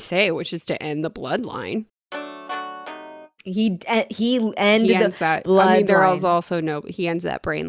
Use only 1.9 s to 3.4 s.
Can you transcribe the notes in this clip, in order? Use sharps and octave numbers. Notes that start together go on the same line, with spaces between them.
F#3 A3 D4
F#3 A3 D4 F#4
C3 F#3 A3 D#4